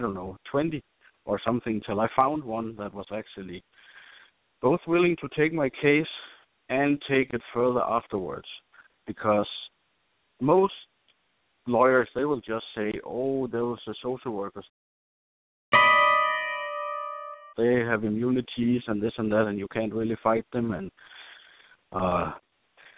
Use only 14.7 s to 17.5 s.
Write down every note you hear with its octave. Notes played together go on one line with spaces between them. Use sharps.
D5 D#5 B5